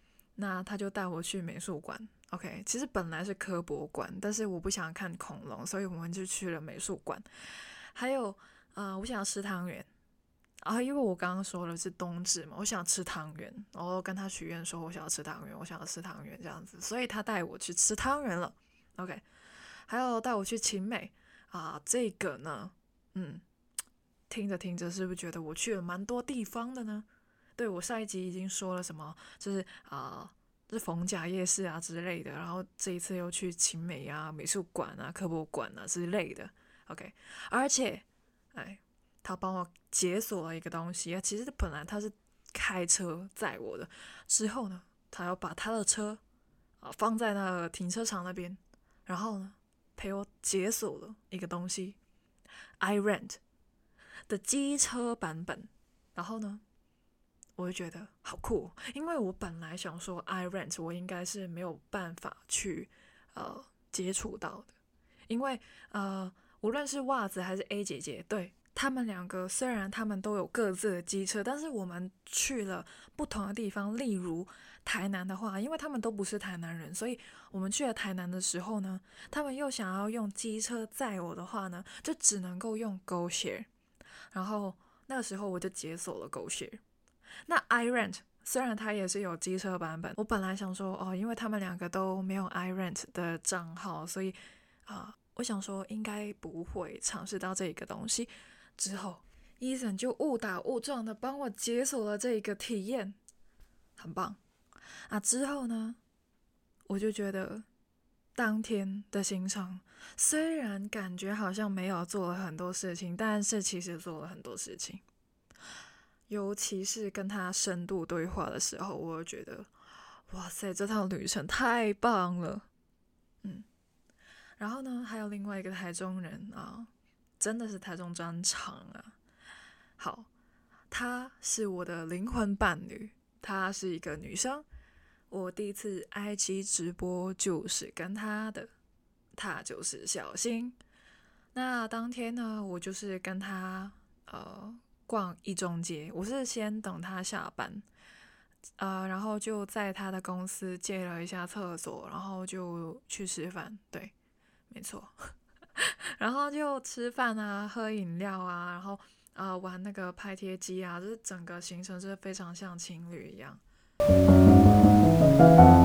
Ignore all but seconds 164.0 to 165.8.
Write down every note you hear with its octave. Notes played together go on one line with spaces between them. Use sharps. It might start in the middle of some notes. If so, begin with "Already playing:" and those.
Already playing: D5
F#2
F#2
G#2
G#2
G#2
E3
C#3 D#5
E3 F5
F2 F#5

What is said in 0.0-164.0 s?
那他就带我去美术馆，OK，其实本来是科博馆，但是我不想看恐龙，所以我们就去了美术馆，还有啊，我想要吃汤圆。啊，因为我刚刚说了是冬至嘛，我想吃汤圆，然后跟他许愿说，我想要吃汤圆，我想要吃汤圆这样子，所以他带我去吃汤圆了。OK，还有带我去秦美啊，这个呢，嗯，听着听着，是不是觉得我去了蛮多地方的呢？对我上一集已经说了什么，就是啊，是逢甲夜市啊之类的，然后这一次又去秦美啊、美术馆啊、科博馆啊之类的。OK，而且，哎。他帮我解锁了一个东西啊，其实本来他是开车载我的，之后呢，他要把他的车啊放在那个停车场那边，然后呢陪我解锁了一个东西，i rent 的机车版本，然后呢，我就觉得好酷，因为我本来想说 i rent 我应该是没有办法去 呃接触到的，因为 呃无论是袜子还是 A 姐姐，对。他们两个虽然他们都有各自的机车，但是我们去了不同的地方。例如台南的话，因为他们都不是台南人，所以我们去了台南的时候呢，他们又想要用机车载我的话呢，就只能够用 Go Share。然后那个时候我就解锁了狗血。那 I Rent 虽然它也是有机车版本，我本来想说哦，因为他们两个都没有 I Rent 的账号，所以 啊，我想说应该不会尝试到这个东西。之后，伊森就误打误撞的帮我解锁了这一个体验，很棒啊！之后呢，我就觉得当天的行程虽然感觉好像没有做了很多事情，但是其实做了很多事情。尤其是跟他深度对话的时候，我觉得哇塞，这趟旅程太棒了。嗯，然后呢，还有另外一个台中人啊。真的是台中专场啊！好，她是我的灵魂伴侣，她是一个女生。我第一次 IG 直播就是跟他的，他就是小新。那当天呢，我就是跟他呃逛一中街，我是先等他下班，呃，然后就在他的公司借了一下厕所，然后就去吃饭。对，没错。然后就吃饭啊，喝饮料啊，然后啊玩那个拍贴机啊，就是整个行程是非常像情侣一样，